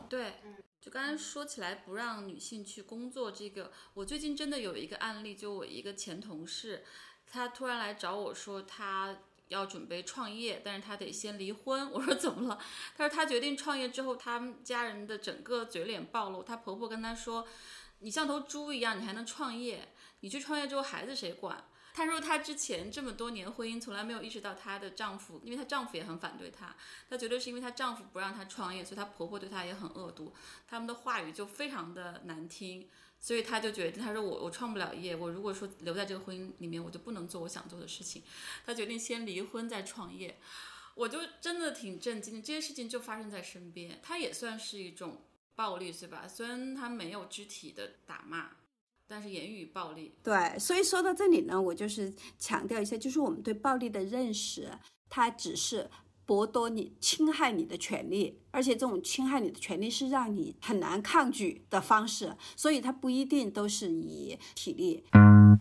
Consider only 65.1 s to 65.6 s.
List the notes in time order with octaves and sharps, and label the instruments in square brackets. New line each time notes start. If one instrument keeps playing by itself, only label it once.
[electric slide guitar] G#2